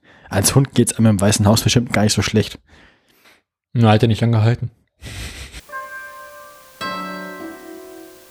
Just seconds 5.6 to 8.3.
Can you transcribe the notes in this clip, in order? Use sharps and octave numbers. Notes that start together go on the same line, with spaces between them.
C5 D5
F#3 D4 C5 E5
E4 F#4